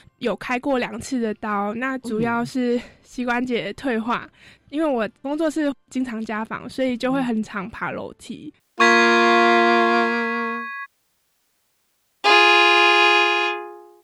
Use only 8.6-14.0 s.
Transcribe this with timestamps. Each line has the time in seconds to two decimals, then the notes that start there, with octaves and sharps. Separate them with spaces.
8.80 A#3 F4 C#6 G#6 B6
12.24 F4 G#4